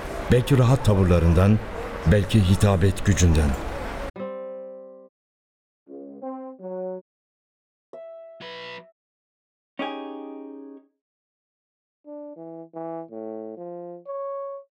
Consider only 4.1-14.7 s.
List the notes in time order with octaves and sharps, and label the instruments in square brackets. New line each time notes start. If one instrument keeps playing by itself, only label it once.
[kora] G3 C4
[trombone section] C#2
C4
F#3
[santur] E5
[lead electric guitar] F#3 B4
[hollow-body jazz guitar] C#4 D#4 G4 G#4
[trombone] D4
E3
E3
A2
F3
C#5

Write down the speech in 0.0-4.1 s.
Belki rahat tavırlarından, belki hitabet gücünden.